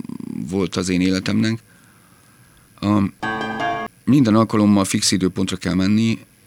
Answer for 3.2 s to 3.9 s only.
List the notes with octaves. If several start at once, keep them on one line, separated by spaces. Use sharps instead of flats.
A2 G5
G5
A2 F5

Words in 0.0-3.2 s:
volt az én életemnek. A,